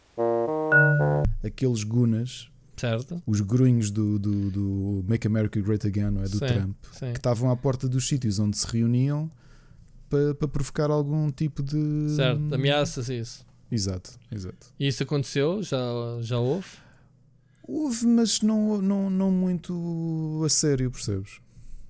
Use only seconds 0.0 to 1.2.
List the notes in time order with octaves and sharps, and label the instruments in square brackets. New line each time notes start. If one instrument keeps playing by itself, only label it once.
[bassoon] A#2
D#3
[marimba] D3
[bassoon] D2